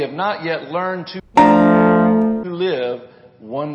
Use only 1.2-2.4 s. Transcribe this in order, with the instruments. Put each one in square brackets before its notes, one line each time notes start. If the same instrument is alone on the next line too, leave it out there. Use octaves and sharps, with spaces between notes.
[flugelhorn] F3 [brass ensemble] A3 [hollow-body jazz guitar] D4 [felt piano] A#5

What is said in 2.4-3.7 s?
live one